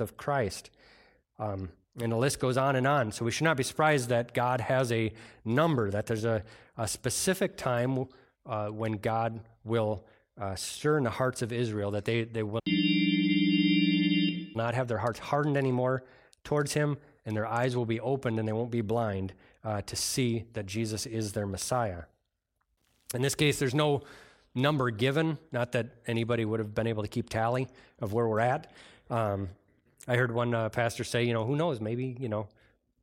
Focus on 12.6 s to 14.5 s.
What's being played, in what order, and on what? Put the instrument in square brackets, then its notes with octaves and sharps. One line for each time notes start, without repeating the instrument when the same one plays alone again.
[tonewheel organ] F3 G3 D4 D#4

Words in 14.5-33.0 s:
not have their hearts hardened anymore towards Him, and their eyes will be opened and they won't be blind uh, to see that Jesus is their Messiah. In this case, there's no number given, not that anybody would have been able to keep tally of where we're at. Um, I heard one uh, pastor say, you know, who knows, maybe, you know,